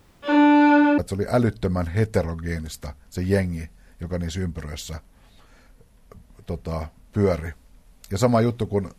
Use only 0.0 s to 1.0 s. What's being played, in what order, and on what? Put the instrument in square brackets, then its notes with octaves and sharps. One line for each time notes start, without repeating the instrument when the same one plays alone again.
[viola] D4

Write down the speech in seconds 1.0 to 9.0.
että se oli älyttömän heterogeenista se jengi, joka niissä ympyröissä tota, pyöri. Ja sama juttu kuin